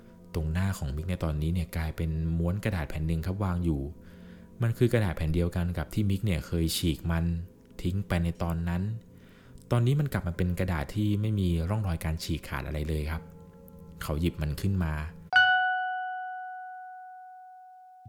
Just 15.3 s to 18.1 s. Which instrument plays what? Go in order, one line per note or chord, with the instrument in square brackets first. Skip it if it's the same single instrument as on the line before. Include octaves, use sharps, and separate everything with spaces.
[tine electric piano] F#5 F#6